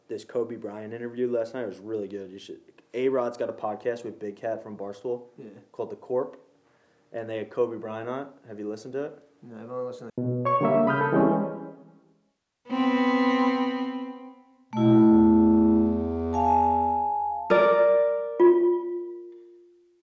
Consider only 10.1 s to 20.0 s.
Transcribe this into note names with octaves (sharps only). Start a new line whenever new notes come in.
B2
C#5 C#6
D3 G3 A#3 E5
C#3 B5 D#6 F6 G6
A4
E3 G3 G#3 C4 C#4
B3 C4
B2 A3 E4
E2
F5 G#5 A5
A#4 D5
F4